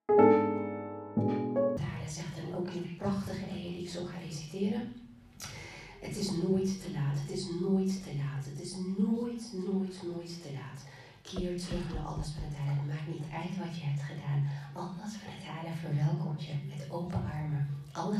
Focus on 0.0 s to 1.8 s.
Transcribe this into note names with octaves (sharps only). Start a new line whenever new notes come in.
G#4
G#2 G#3 B3 D4 A4
B2 G#3 D4
C#5